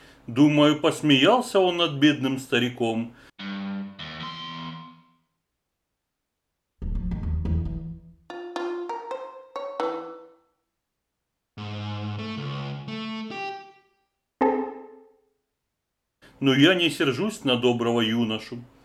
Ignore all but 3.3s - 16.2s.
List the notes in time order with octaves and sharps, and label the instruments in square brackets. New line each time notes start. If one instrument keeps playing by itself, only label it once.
[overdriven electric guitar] G2
D#2
E2 C6
[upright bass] D1
F3
D#3
D#2
E2
E3
[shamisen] F4
F4
A#4
C5
C#5
E3
[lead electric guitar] G#2
A3
C#2
A3
G4
[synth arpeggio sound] C4 G#4 A4